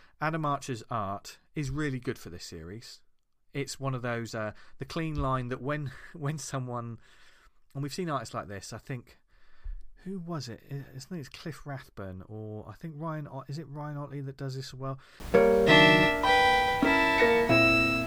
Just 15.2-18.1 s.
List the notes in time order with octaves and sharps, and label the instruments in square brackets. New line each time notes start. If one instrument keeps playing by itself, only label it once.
[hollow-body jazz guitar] G3 C#5 [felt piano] A#3
[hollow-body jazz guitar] C#2 D#3 F#3 [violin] D4 E5
[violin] B4 G5 [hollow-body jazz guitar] B5
[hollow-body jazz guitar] C#4 A#4 [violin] E4 A5
[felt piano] A#3 A#6 C#7
[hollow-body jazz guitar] A#2 C4 [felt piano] E4 [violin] E6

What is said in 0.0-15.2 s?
Adam Archer's art is really good for this series. It's one of those uh, the clean line that when when someone and we've seen artists like this. I think who was it? I think it's Cliff Rathburn or I think Ryan. Is it Ryan Ottley that does this as well?